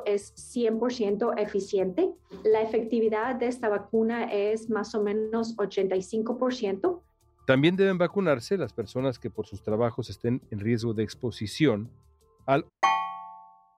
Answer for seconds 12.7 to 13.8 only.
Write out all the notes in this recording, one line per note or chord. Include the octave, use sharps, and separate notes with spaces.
F5 G5 A5 C#6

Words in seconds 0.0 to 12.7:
es 100% eficiente. La efectividad de esta vacuna es más o menos 85%. También deben vacunarse las personas que por sus trabajos estén en riesgo de exposición al